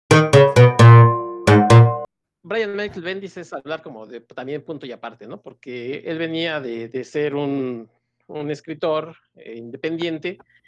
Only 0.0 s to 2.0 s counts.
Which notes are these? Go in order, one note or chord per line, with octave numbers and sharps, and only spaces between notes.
D#3
C#3
B2
A#2
G#2
A#2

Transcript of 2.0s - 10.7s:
Brian Michael Bendis es hablar como de también punto y aparte, ¿no? Porque él venía de, de ser un, un escritor eh, independiente,